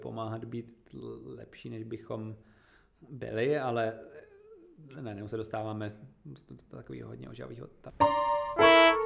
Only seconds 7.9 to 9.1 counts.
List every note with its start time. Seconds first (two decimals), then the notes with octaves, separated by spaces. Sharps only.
8.00 D5 A#5 C6
8.59 E4 A4 A#4 C#6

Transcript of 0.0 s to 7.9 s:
pomáhat být lepší, než bychom byli, ale ne, ne, se dostáváme do, do, do takového hodně ožavého